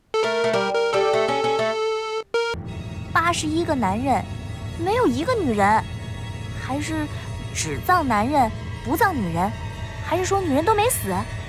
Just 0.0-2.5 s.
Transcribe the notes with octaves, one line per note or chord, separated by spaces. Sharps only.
A4
A3 A#4
A3
G3 A#4
A#4
G3 A4
A3
C#4
C#4
A3
A#4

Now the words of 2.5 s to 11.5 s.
八十一个男人，没有一个女人，还是只葬男人不葬女人？还是说女人都没死？